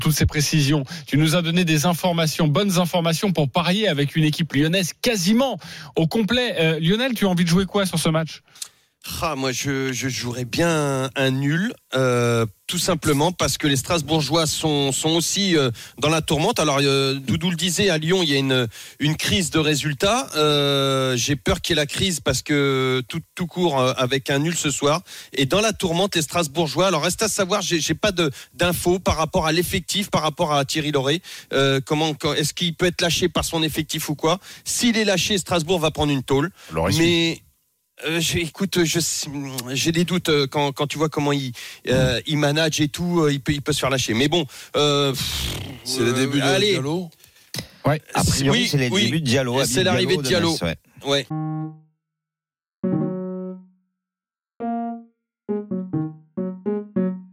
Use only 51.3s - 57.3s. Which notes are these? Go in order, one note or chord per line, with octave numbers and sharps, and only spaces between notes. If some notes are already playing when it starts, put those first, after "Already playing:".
Already playing: D#3
F#3
D#3
F#3
A#3
G#3
F#3
D#3
F#3
G#3
F#3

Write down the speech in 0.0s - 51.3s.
toutes ces précisions. Tu nous as donné des informations, bonnes informations pour parier avec une équipe lyonnaise quasiment au complet. Euh, Lionel, tu as envie de jouer quoi sur ce match? Ah, moi, je, je jouerais bien un, nul, euh, tout simplement parce que les Strasbourgeois sont, sont aussi euh, dans la tourmente. Alors, euh, Doudou le disait, à Lyon, il y a une, une crise de résultats. Euh, J'ai peur qu'il y ait la crise parce que tout, tout court euh, avec un nul ce soir. Et dans la tourmente, les Strasbourgeois. Alors, reste à savoir, j'ai pas d'infos par rapport à l'effectif, par rapport à Thierry Lauré. Euh, comment, est-ce qu'il peut être lâché par son effectif ou quoi? S'il est lâché, Strasbourg va prendre une tôle. Alors, Mais euh, écoute, j'ai des doutes euh, quand, quand tu vois comment il euh, il manage et tout, il peut il peut se faire lâcher. Mais bon, euh, C'est le début de allez, Diallo. ouais. A priori, Oui, c'est les oui. débuts de Diallo. C'est l'arrivée de Diallo. Metz, ouais. ouais.